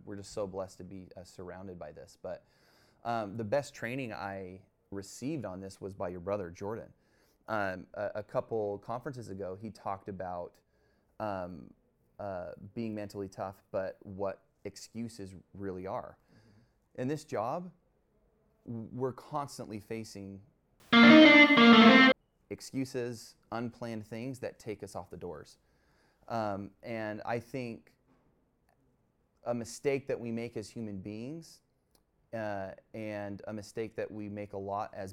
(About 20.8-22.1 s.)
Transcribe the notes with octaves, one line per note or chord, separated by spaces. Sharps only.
A#3
D4
D#4
D4
A#3
A3
A#3
C4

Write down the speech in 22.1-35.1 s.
excuses, unplanned things that take us off the doors. Um, and I think a mistake that we make as human beings, uh, and a mistake that we make a lot as